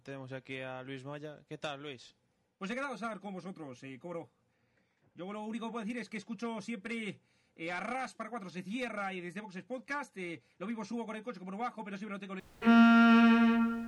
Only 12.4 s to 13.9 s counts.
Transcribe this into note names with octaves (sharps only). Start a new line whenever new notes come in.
A#3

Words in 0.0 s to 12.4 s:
Tenemos aquí a Luis Maya. ¿Qué tal, Luis? Pues he quedado a estar con vosotros, eh, cobro. Yo lo único que puedo decir es que escucho siempre eh, a Ras para cuatro se cierra y desde Boxes Podcast. Eh, lo mismo subo con el coche como lo bajo, pero siempre lo tengo en